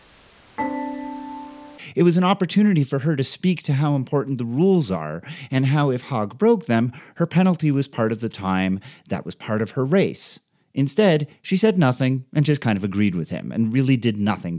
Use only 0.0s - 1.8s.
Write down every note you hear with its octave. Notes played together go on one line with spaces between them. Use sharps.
C4 D4 A5 B6